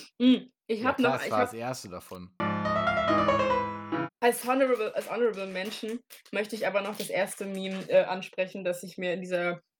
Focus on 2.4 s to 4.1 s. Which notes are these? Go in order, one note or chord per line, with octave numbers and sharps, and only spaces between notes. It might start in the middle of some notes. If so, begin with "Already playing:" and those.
Already playing: G#2 F3 D5
D#5
E5
F5
E5
G#2 E3 D#5
D5
C#5
C5
B4
C#3 E3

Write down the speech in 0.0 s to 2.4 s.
Mhm. Ich habe noch, das war hab, das erste davon.